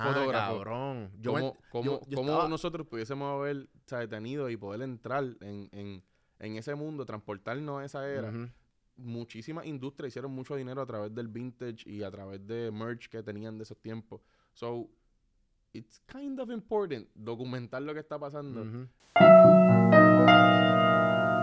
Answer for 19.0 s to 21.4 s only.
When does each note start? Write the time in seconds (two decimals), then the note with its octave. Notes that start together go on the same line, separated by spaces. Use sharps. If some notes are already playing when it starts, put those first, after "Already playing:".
19.16 F5
19.20 F#3 E5
19.45 F#3
19.69 A#2
19.92 D#4 D#5
20.17 B3
20.28 F5